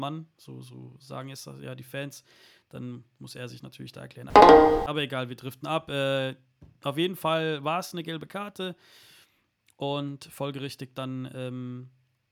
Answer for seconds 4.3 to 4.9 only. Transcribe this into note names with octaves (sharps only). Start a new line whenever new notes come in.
G#3
F3
D#3